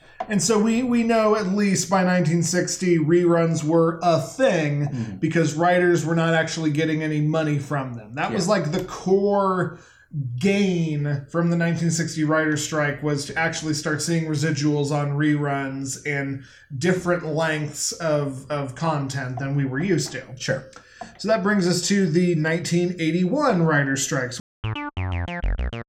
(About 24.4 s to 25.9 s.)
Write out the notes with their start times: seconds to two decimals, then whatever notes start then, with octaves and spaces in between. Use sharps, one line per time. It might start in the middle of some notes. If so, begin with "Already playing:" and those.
24.64 A2
24.75 D4
24.97 F#2
25.12 F2
25.28 F3
25.43 F#1
25.58 B1
25.73 A#2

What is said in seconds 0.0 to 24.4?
And so we, we know at least by 1960 reruns were a thing hmm. because writers were not actually getting any money from them. That was like the core gain from the 1960 writers strike was to actually start seeing residuals on reruns and different lengths of, of content than we were used to. sure So that brings us to the 1981 writers' strikes.